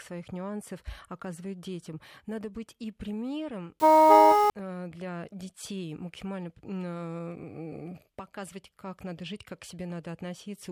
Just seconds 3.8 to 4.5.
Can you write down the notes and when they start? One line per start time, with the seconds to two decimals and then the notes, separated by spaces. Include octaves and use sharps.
3.82 D#4
4.10 G#4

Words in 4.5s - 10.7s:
э, для детей, максимально э, показывать, как надо жить, как к себе надо относиться,